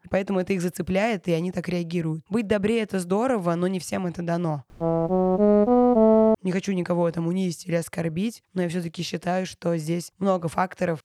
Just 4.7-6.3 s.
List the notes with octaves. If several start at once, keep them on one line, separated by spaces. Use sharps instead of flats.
E3
F#3
G#3
B3
A3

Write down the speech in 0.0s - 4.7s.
Поэтому это их зацепляет, и они так реагируют. Быть добрее— это здорово, но не всем это дано.